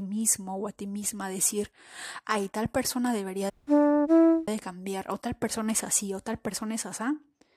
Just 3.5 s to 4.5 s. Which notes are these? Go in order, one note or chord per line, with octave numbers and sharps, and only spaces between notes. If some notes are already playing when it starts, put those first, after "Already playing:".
D4
E4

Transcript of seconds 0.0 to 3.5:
mismo o a ti misma decir, ay, tal persona debería